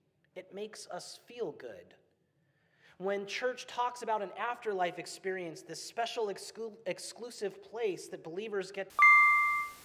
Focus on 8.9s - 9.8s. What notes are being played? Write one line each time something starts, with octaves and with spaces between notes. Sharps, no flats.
D6 C7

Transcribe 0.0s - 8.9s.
it makes us feel good. When church talks about an afterlife experience, this special exclu- exclusive place that believers get